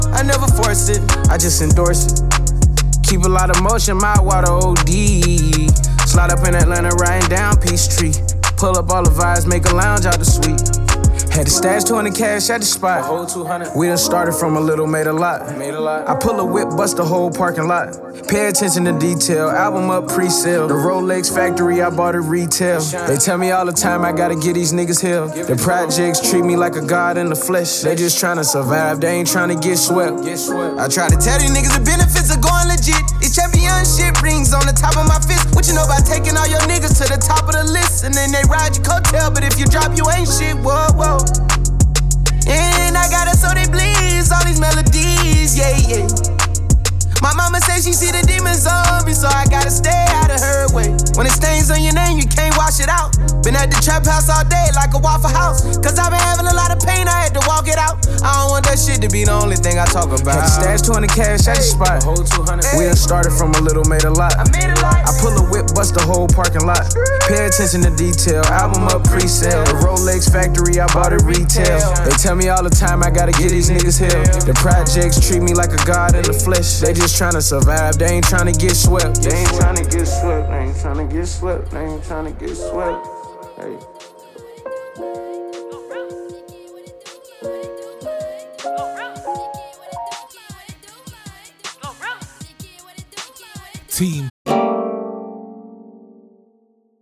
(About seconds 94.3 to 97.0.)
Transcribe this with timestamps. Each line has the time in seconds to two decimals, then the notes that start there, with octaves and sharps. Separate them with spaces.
94.46 G3 A3 A#3 C#4